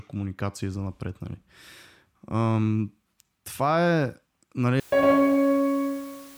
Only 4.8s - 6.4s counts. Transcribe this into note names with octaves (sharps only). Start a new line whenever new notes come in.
C#4 C#5
C#4 C#5